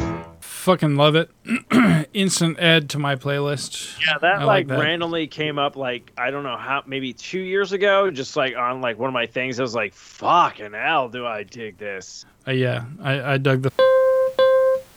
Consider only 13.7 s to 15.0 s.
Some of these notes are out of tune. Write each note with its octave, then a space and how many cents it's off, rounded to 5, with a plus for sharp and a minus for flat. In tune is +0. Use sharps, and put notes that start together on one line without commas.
C5 +0
C5 +5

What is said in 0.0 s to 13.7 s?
Fucking love it. Instant add to my playlist. Yeah, that I like, that. randomly came up like I don't know how maybe two years ago, just like on like one of my things. I was like, "Fucking hell, do I dig this?" Uh, yeah, I, I dug the